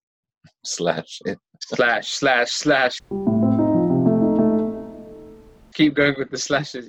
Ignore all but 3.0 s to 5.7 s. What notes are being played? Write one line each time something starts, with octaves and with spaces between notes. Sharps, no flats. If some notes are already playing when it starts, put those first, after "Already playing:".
G3
A2
C4
D#4
F3
C3
A3
D#4
A3